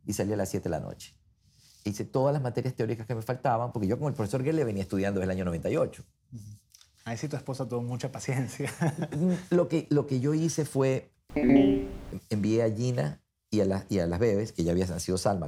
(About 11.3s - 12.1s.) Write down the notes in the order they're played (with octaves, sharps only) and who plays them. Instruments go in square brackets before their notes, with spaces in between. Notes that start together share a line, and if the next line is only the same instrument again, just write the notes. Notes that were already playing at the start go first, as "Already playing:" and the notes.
[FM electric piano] D3
B2
C#3
G3